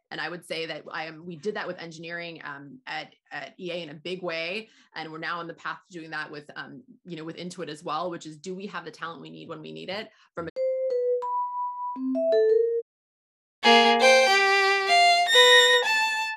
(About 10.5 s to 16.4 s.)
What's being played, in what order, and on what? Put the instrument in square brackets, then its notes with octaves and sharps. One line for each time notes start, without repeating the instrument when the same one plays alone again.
[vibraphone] C5
B4
B5
C4
E5
A4
A#4
[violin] A#3 G#4
C5 G5
G4
F5
B4 A#6
A5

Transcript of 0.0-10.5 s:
And I would say that I am. We did that with engineering um, at at EA in a big way, and we're now on the path to doing that with um, you know with Intuit as well. Which is, do we have the talent we need when we need it from a